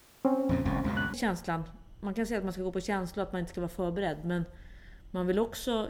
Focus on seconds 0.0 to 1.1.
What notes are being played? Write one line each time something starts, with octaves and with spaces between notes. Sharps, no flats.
C4 C#4
F2 A#2 C#3
F#1 C#2 A2
C#2 F#2 B2
F#6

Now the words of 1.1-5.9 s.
känslan, man kan säga att man ska gå på känsla att man inte ska vara förberedd, men man vill också